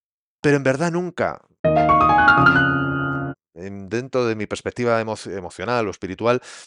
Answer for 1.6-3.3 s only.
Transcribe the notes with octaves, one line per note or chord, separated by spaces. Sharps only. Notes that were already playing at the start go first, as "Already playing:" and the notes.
D#2 D#3 D#5
F5
C#6
D#6
G#5
F#6
F6
F2 C#3 F3 D#6
F6
F#6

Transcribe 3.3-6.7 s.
en- dentro de mi perspectiva emo- emocional o espiritual,